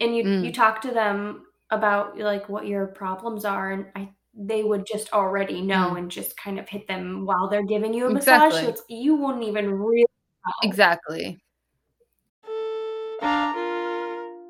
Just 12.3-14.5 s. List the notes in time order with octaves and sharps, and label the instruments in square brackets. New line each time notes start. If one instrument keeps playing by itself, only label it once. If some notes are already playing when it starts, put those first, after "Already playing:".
[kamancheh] A4
[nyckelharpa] D4 [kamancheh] F5 A#5
[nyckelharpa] F4 [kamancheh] A#4